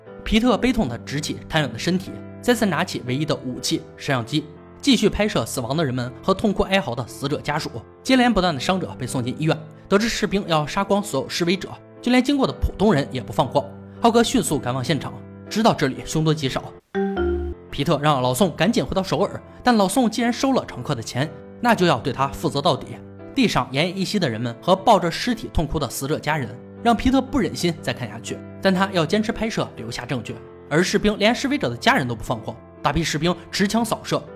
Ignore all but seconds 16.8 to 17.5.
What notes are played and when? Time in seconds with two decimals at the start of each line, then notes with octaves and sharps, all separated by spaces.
16.95 G3 G4
17.17 D2 F4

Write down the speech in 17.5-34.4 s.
皮特让老宋赶紧回到首尔，但老宋既然收了乘客的钱，那就要对他负责到底。地上奄奄一息的人们和抱着尸体痛哭的死者家人，让皮特不忍心再看下去。但他要坚持拍摄，留下证据。而士兵连示威者的家人都不放过，大批士兵持枪扫射，